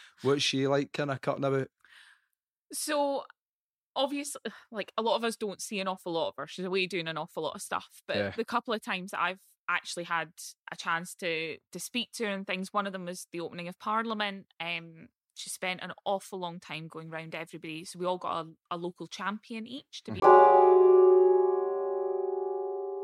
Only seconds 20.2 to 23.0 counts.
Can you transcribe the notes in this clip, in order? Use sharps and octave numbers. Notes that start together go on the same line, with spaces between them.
F#3 G#3 G4 D5